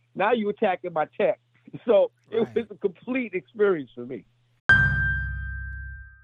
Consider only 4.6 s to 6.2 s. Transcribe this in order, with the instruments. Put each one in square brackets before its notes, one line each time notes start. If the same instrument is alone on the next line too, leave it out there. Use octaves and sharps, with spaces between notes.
[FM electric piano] G1 C2 [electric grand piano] G6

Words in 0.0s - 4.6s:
Now you attacking my tech. So it Right. was a complete experience for me.